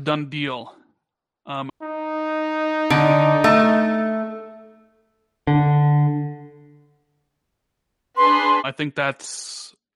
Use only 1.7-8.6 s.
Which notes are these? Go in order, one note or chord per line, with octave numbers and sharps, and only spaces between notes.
D#4
D3
A3
D3
D4 G#4 B4 C6